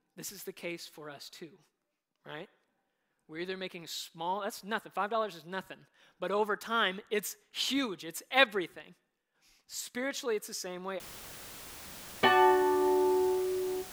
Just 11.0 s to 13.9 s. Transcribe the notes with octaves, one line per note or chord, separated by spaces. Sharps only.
D4 F#4 A5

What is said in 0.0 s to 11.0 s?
this is the case for us too, right? We're either making small, that's nothing. $5 is nothing. But over time, it's huge, it's everything. Spiritually, it's the same way.